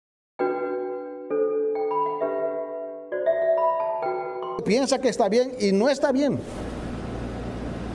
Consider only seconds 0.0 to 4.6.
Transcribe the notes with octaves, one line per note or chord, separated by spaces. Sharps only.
D4 F#4 B4 G5
D4 A4 C5
G5
B5
F#5
D4 G4 B4 E5
F#4 C5 D5
E5
F#5
B5
A5
F#4 B4 G5
C6